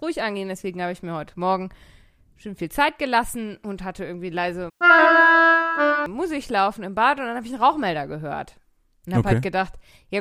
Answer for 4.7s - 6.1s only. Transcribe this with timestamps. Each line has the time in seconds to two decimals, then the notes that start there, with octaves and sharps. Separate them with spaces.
4.82 F4
4.90 E4
4.98 D#4
5.06 E4
5.78 D4